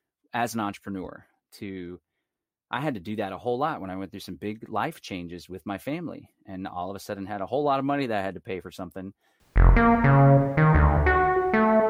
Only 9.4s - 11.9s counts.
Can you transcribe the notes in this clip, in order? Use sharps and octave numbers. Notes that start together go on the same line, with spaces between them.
F1
A#3
C#3
D#3
D2
F#4
A3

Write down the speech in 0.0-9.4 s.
as an entrepreneur to. I had to do that a whole lot when I went through some big life changes with my family and all of a sudden had a whole lot of money that I had to pay for something.